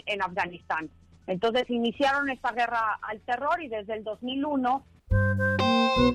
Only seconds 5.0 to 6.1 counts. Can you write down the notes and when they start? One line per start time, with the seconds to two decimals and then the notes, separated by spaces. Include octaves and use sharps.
5.11 G2 C5
5.38 C5
5.60 A#3 C5 G5
5.96 B1 B3 B4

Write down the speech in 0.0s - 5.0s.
en Afganistán. Entonces iniciaron esta guerra al terror y desde el 2001